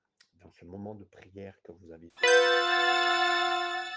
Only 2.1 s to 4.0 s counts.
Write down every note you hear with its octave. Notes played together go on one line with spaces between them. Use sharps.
F4 B4 F#5 E6 G6 A6